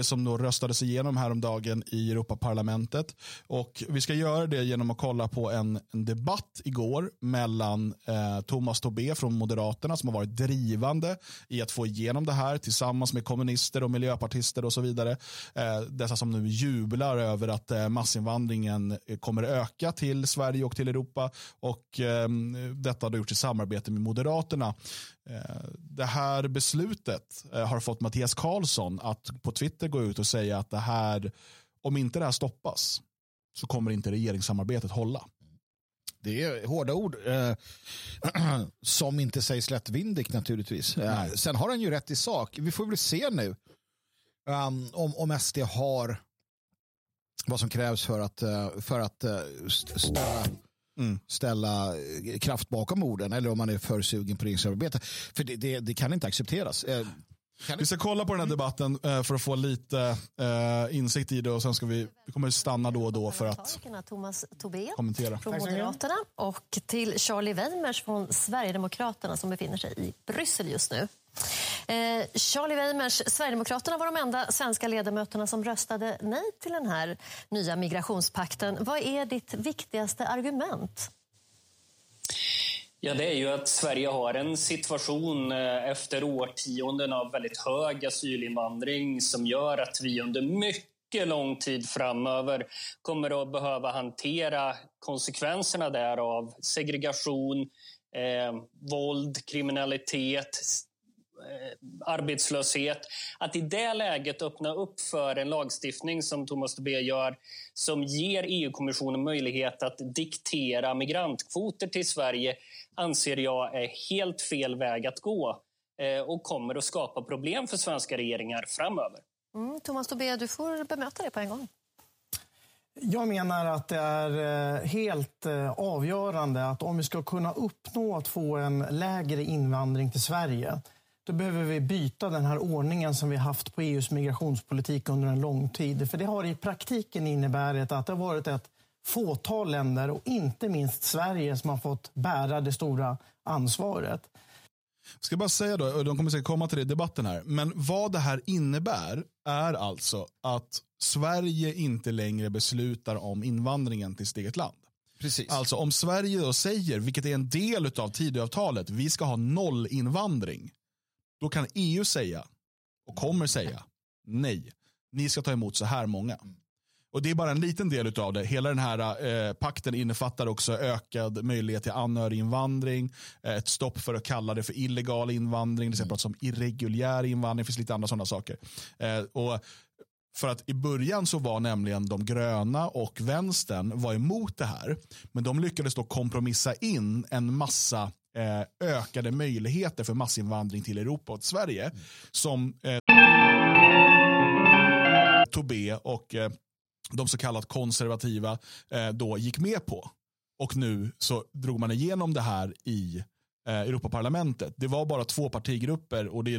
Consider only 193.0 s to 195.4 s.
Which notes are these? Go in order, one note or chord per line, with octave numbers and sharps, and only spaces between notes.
A#3 A5
G5
E3 A5
C#3 G5
E3
F3 A5
A#5
C#4 A5
C#4 A5
F3
C#3
G3
A5
C#4 G5
C#4
E3 F5
G5
E3 F5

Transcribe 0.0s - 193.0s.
som då röstades igenom häromdagen i Europaparlamentet. Och vi ska göra det genom att kolla på en, en debatt igår mellan eh, Thomas Tobé från Moderaterna som har varit drivande i att få igenom det här tillsammans med kommunister och miljöpartister och så vidare. Eh, dessa som nu jublar över att eh, massinvandringen eh, kommer öka till Sverige och till Europa. Och eh, detta har gjorts i samarbete med Moderaterna. Eh, det här beslutet eh, har fått Mattias Karlsson att på Twitter gå ut och säga att det här, om inte det här stoppas så kommer inte regeringssamarbetet hålla. Det är hårda ord eh, som inte sägs lättvindigt naturligtvis. Eh, sen har han ju rätt i sak. Vi får väl se nu um, om, om SD har vad som krävs för att, uh, för att störa mm. ställa eh, kraft bakom orden eller om man är för sugen på regeringssamarbete. För det, det, det, kan inte accepteras. Eh, vi ska kolla på den här debatten eh, för att få lite insikt i det och sen ska vi, vi kommer stanna då och då för att Thomas Tobé kommentera. från Moderaterna och till Charlie Weimers från Sverigedemokraterna som befinner sig i Bryssel just nu. Eh, Charlie Weimers, Sverigedemokraterna var de enda svenska ledamöterna som röstade nej till den här nya migrationspakten. Vad är ditt viktigaste argument? Ja, det är ju att Sverige har en situation eh, efter årtionden av väldigt hög asylinvandring som gör att vi under mycket lång tid framöver kommer att behöva hantera konsekvenserna därav. Segregation, eh, våld, kriminalitet, arbetslöshet. Att i det läget öppna upp för en lagstiftning som Thomas Tobé gör som ger EU-kommissionen möjlighet att diktera migrantkvoter till Sverige anser jag är helt fel väg att gå eh, och kommer att skapa problem för svenska regeringar framöver. Mm, Thomas Tobé, du får bemöta det på en gång. Jag menar att det är eh, helt avgörande att om vi ska kunna uppnå att få en lägre invandring till Sverige då behöver vi byta den här ordningen som vi haft på EUs migrationspolitik under en lång tid. För det har i praktiken inneburit att det har varit ett fåtal länder och inte minst Sverige som har fått bära det stora ansvaret. Jag ska bara säga då, och de kommer säkert komma till det i debatten här, men vad det här innebär är alltså att Sverige inte längre beslutar om invandringen till sitt eget land. Precis. Alltså om Sverige då säger, vilket är en del av Tidöavtalet, vi ska ha noll invandring. Då kan EU säga, och kommer säga, nej, ni ska ta emot så här många. Och Det är bara en liten del av det. Hela den här eh, pakten innefattar också ökad möjlighet till anhöriginvandring, eh, ett stopp för att kalla det för illegal invandring, det ska pratas om irreguljär invandring, det finns lite andra sådana saker. Eh, och för att i början så var nämligen de gröna och vänstern var emot det här. Men de lyckades då kompromissa in en massa eh, ökade möjligheter för massinvandring till Europa och Sverige. Mm. Som eh,